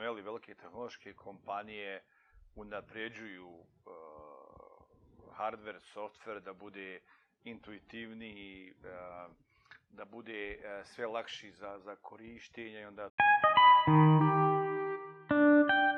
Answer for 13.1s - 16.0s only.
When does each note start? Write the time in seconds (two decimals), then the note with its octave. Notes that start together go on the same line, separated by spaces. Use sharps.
13.20 G#5
13.44 D#5
13.57 B5
13.87 D#3
14.21 G4
15.31 D4
15.69 G5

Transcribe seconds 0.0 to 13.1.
eli, velike tehnološke kompanije unapređuju uh, hardware, software, da bude uh, intuitivniji, da bude sve lakši za, za korištenje i onda